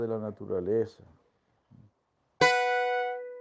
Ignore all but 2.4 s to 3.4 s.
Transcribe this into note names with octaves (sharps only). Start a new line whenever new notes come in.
B4 F#5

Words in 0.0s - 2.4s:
de la naturaleza.